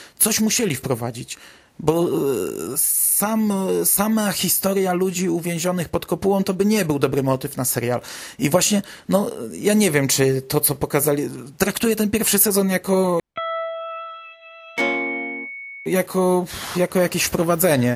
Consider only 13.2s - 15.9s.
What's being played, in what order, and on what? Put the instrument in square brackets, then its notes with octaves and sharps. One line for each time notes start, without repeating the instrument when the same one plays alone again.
[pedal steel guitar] E5
[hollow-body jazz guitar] A#3 C#4 F4 [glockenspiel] C#7